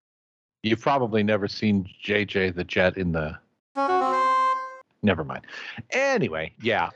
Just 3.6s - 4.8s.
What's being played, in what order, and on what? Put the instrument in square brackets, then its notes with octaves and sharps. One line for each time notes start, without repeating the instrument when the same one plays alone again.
[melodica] C#4
F#4
C4
C5